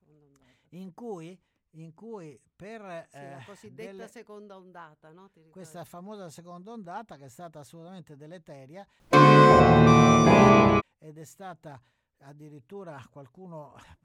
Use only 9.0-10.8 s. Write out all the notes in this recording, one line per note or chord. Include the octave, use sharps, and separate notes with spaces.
D3 G#3 B3 F#4 C5
D#2 A#2 E3
D6
C2 G2 G#3 E4 G#4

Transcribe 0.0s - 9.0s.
in cui, in cui per... Sì, la eh, cosiddetta delle, seconda ondata, no? questa famosa seconda ondata che è stata assolutamente deleteria